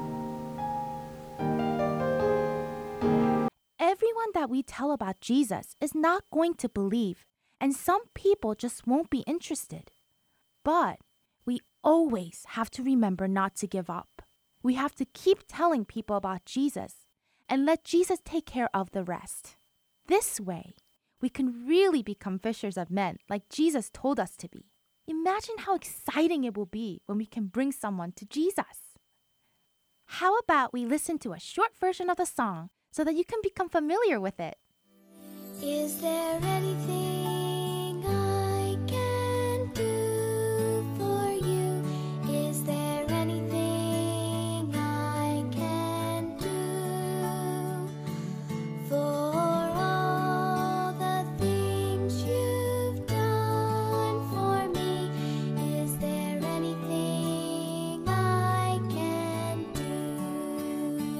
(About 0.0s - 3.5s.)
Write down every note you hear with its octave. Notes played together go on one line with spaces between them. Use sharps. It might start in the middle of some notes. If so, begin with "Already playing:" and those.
Already playing: C3 D#3 A#3 A#5
G#5
D#3 G3 A#3 G5
F5
D5
C5
G#4
C3 D#3 G3 A#3 G#4
G4